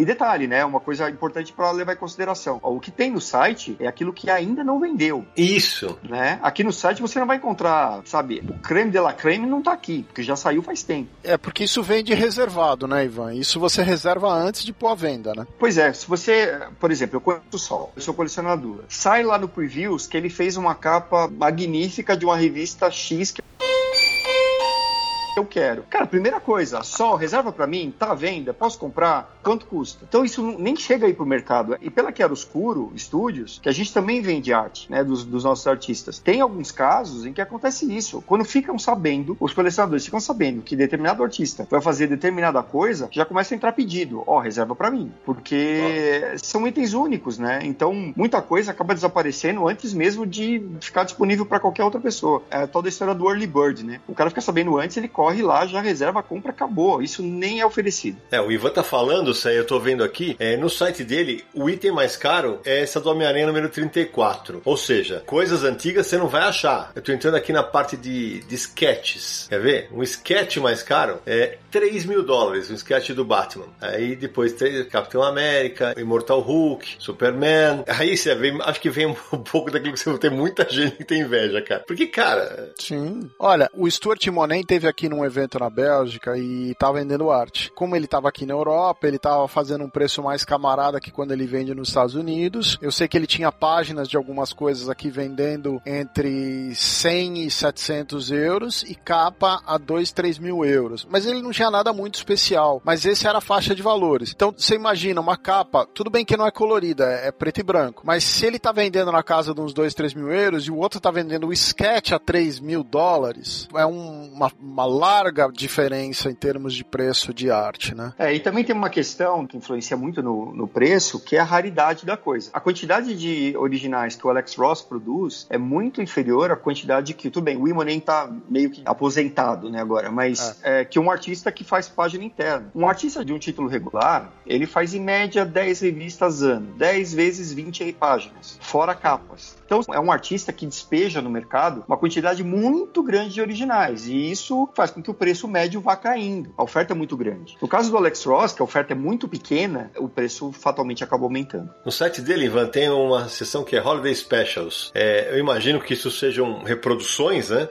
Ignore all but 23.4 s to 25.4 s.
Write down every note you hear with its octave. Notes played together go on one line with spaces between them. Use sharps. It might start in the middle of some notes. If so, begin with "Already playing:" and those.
C5
D7
C5
A#5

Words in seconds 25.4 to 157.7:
eu quero. Cara, primeira coisa, Sol, reserva pra mim, tá à venda, posso comprar? Quanto custa? Então isso nem chega aí pro mercado. E pela Chiaroscuro Studios, que a gente também vende arte, né, dos, dos nossos artistas, tem alguns casos em que acontece isso. Quando ficam sabendo, os colecionadores ficam sabendo que determinado artista vai fazer determinada coisa, já começa a entrar pedido. Ó, reserva pra mim. Porque são itens únicos, né? Então, muita coisa acaba desaparecendo antes mesmo de ficar disponível pra qualquer outra pessoa. É a tal da história do early bird, né? O cara fica sabendo antes, ele corre lá, já reserva compra, acabou. Isso nem é oferecido. É, o Ivan tá falando, eu tô vendo aqui, é, no site dele, o item mais caro é essa do Homem-Aranha número 34. Ou seja, coisas antigas você não vai achar. Eu tô entrando aqui na parte de, de sketches. Quer ver? Um sketch mais caro é 3 mil dólares, um sketch do Batman. Aí depois tem Capitão América, Immortal Hulk, Superman. Aí você vê, acho que vem um pouco daquilo que você ter muita gente que tem inveja, cara. Porque, cara, Sim. Olha, o Stuart Monet teve aqui num evento na Bélgica e tá vendendo arte. Como ele tava aqui na Europa, ele tava fazendo um preço mais camarada que quando ele vende nos Estados Unidos. Eu sei que ele tinha páginas de algumas coisas aqui vendendo entre 100 e 700 euros e capa a 2, 3 mil euros. Mas ele não tinha nada muito especial. Mas esse era a faixa de valores. Então você imagina uma capa, tudo bem que não é colorida, é preto e branco. Mas se ele tá vendendo na casa de uns 2, 3 mil euros e o outro tá vendendo o sketch a 3 mil dólares, é um, uma, uma larga diferença em termos de preço de arte, né? É, e também tem uma questão que influencia muito no, no preço, que é a raridade da coisa. A quantidade de originais que o Alex Ross produz é muito inferior à quantidade que, tudo bem, o Imonen tá meio que aposentado, né, agora, mas é. É, que um artista que faz página interna. Um artista de um título regular, ele faz em média 10 revistas ano, 10 vezes 20 páginas, fora capas. Então é um artista que despeja no mercado uma quantidade muito grande de originais e isso faz com que o preço médio vá caindo. A oferta é muito grande. No caso do Alex Ross, que a oferta é muito pequena, o preço fatalmente acaba aumentando. No site dele, Ivan, tem uma seção que é Holiday Specials. É, eu imagino que isso sejam reproduções, né?